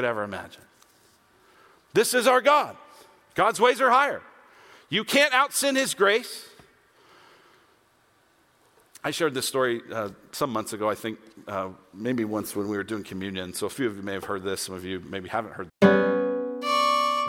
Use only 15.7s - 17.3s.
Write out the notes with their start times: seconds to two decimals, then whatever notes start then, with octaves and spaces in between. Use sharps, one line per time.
15.82 G3 B3 C#4 B4
16.63 D5 C#6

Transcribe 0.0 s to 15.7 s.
ever imagine. This is our God. God's ways are higher. You can't out sin His grace. I shared this story uh, some months ago, I think, uh, maybe once when we were doing communion. So a few of you may have heard this, some of you maybe haven't heard